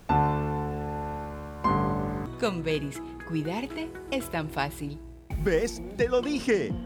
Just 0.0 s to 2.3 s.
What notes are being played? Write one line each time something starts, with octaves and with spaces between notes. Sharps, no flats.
D2 D3 A5
A1 G2 D3 C6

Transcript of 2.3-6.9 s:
Con Veris, cuidarte es tan fácil. ¿Ves? Te lo dije.